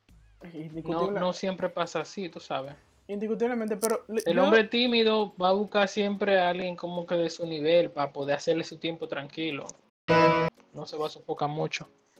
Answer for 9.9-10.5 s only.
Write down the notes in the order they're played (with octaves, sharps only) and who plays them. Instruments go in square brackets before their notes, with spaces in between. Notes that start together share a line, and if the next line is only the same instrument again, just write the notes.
[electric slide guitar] E3 [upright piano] B4 D#5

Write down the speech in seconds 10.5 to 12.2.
No se va a sofocar mucho.